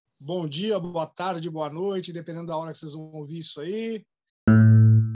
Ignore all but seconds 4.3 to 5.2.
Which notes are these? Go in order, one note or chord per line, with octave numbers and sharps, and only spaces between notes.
A2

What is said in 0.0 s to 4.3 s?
Bom dia, boa tarde, boa noite, dependendo da hora que vocês vão ouvir isso aí.